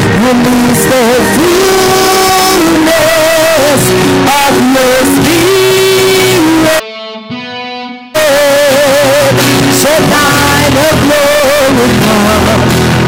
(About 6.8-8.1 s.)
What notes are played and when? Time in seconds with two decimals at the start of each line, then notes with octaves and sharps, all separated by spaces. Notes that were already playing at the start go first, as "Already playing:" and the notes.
Already playing: A3
7.31 B3